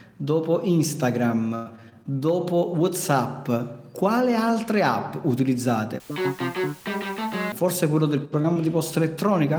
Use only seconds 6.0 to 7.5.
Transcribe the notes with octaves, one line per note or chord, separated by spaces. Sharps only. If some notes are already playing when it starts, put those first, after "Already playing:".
D3
F#3
C#3
C3 F3
F#3
D3
G3 G#3
G3
A3
F#3 G#3